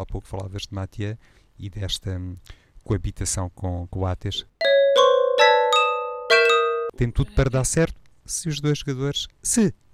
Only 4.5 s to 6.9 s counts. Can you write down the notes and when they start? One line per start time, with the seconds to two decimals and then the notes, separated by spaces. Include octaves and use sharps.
4.61 C#5 E5
4.96 B4 C5 C6 C#6
5.38 B4 D5 A5 E6 G#6 B6
5.73 D#6 E7
6.30 A#4 E5 C#6 G6 D7 E7
6.45 D#6 E7